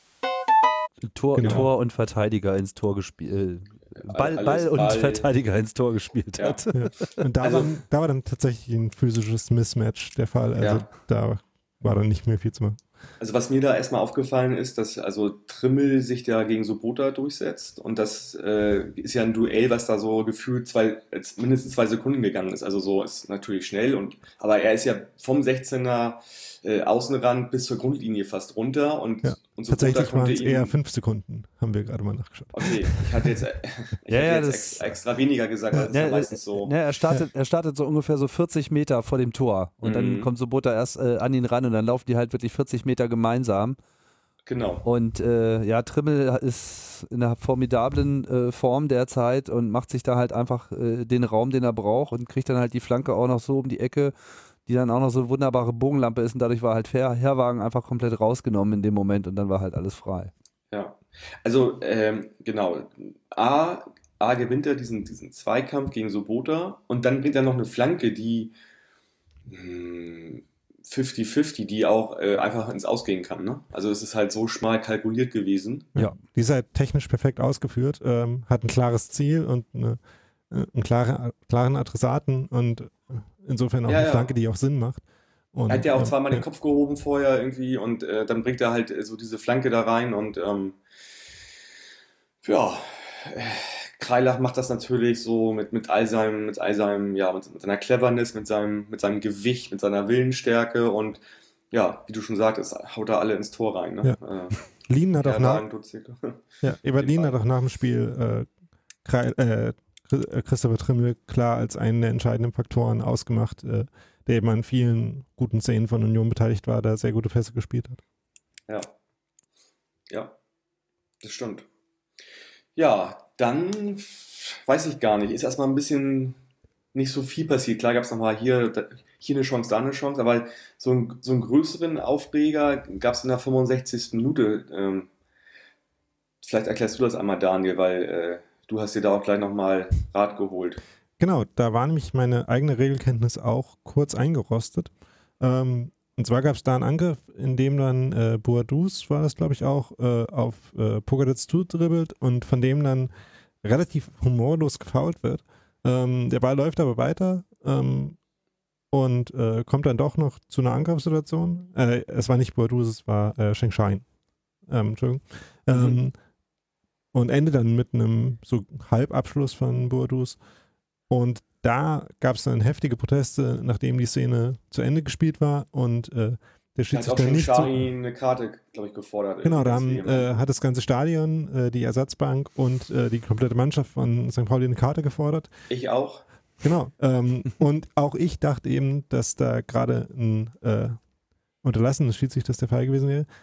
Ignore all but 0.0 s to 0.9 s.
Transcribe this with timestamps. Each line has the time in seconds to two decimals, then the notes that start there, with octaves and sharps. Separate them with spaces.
0.23 C5 F#5
0.48 A5
0.63 D#5 B5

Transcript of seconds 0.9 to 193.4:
Tor, genau. Tor und Verteidiger ins Tor gespielt. Äh, Ball, Ball und Ball. Verteidiger ins Tor gespielt ja. hat. Ja. Und da, also, war, da war dann tatsächlich ein physisches Mismatch der Fall. Also ja. da war dann nicht mehr viel zu machen. Also was mir da erstmal aufgefallen ist, dass also Trimmel sich da gegen Sobota durchsetzt und das äh, ist ja ein Duell, was da so gefühlt zwei, mindestens zwei Sekunden gegangen ist. Also so ist natürlich schnell und aber er ist ja vom 16er äh, Außenrand bis zur Grundlinie fast runter und, ja, und so tatsächlich waren es eher fünf Sekunden, haben wir gerade mal nachgeschaut. Okay, ich hatte jetzt, ich ja, hatte ja, jetzt extra weniger gesagt, als ja, meistens so. Er startet, er startet so ungefähr so 40 Meter vor dem Tor und mhm. dann kommt Sobota erst äh, an ihn ran und dann laufen die halt wirklich 40 Meter gemeinsam. Genau. Und äh, ja, Trimmel ist in einer formidablen äh, Form derzeit und macht sich da halt einfach äh, den Raum, den er braucht und kriegt dann halt die Flanke auch noch so um die Ecke die dann auch noch so eine wunderbare Bogenlampe ist und dadurch war halt Her Herwagen einfach komplett rausgenommen in dem Moment und dann war halt alles frei. Ja, also ähm, genau, A, A gewinnt er diesen, diesen Zweikampf gegen Sobota und dann bringt er noch eine Flanke, die 50-50, hm, die auch äh, einfach ins Ausgehen kann. Ne? Also es ist halt so schmal kalkuliert gewesen. Ja, die ist halt technisch perfekt ausgeführt, ähm, hat ein klares Ziel und eine, äh, einen klaren, klaren Adressaten und Insofern auch ja, eine Flanke, die auch Sinn macht. Und, er hat ja auch zweimal ja. den Kopf gehoben vorher irgendwie und äh, dann bringt er halt so diese Flanke da rein und ähm, ja, Kreilach macht das natürlich so mit, mit all seinem, mit all seinem, ja, mit, mit, seiner Cleverness, mit seinem, mit seinem Gewicht, mit seiner Willensstärke und ja, wie du schon sagtest, haut er alle ins Tor rein. Ne? Ja. Äh, Lien hat auch nach, ja, Lien hat auch nach dem Spiel äh, Kreil, äh, äh, Christopher Trimmel klar als einen der entscheidenden Faktoren ausgemacht, äh, der eben an vielen guten Szenen von Union beteiligt war, da sehr gute Pässe gespielt hat. Ja. Ja, das stimmt. Ja, dann weiß ich gar nicht. Ist erstmal ein bisschen nicht so viel passiert. Klar gab es nochmal hier, hier eine Chance, da eine Chance, aber so, ein, so einen größeren Aufreger gab es in der 65. Minute. Ähm, vielleicht erklärst du das einmal, Daniel, weil äh, du hast dir da auch gleich nochmal Rat geholt. Genau, da war nämlich meine eigene Regelkenntnis auch kurz eingerostet. Ähm, und zwar gab es da einen Angriff, in dem dann äh, Boadus, war das glaube ich auch, äh, auf äh, Pogaditz zudribbelt und von dem dann relativ humorlos gefault wird. Ähm, der Ball läuft aber weiter ähm, und äh, kommt dann doch noch zu einer Angriffssituation. Äh, es war nicht Boadus, es war äh, Sheng Shine. Ähm, Entschuldigung. Mhm. Und endet dann mit einem so Halbabschluss von Burdus. Und da gab es dann heftige Proteste, nachdem die Szene zu Ende gespielt war und äh, der Schiedsrichter nicht so, eine Karte, glaube ich, gefordert. Genau, da haben, äh, hat das ganze Stadion, äh, die Ersatzbank und äh, die komplette Mannschaft von St. Pauli eine Karte gefordert. Ich auch. Genau. Ähm, und auch ich dachte eben, dass da gerade ein äh, unterlassenes Schiedsrichter der Fall gewesen wäre.